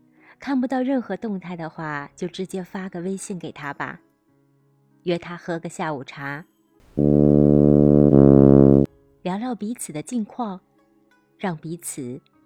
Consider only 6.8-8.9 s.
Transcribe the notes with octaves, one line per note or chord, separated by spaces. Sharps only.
D2
C#2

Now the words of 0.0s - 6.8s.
看不到任何动态的话，就直接发个微信给她吧，约她喝个下午茶，